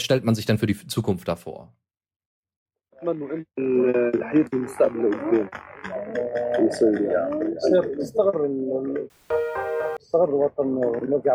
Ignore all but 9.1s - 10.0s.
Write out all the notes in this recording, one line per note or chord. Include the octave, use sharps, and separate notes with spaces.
A#4 D#5
G4 C5
A#4 D#5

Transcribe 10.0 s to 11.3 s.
تستغر الوطن ونرجع